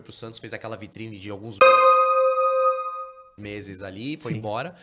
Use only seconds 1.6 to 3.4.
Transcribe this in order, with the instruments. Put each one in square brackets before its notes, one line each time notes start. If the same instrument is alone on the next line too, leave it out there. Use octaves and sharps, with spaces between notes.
[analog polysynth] C5 D#6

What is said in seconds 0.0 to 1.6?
pro Santos, fez aquela vitrine de alguns